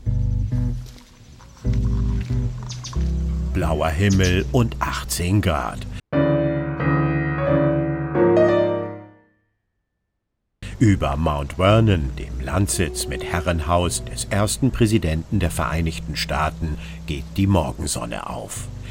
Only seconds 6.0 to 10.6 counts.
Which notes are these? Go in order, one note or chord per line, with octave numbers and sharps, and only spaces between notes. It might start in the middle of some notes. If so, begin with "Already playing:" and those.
D2 C#3 E3 D5
D2 C#3 E3
C#5
D2 C#3 E3 D5
G#2 F3 A#3 C#5
D#5
D5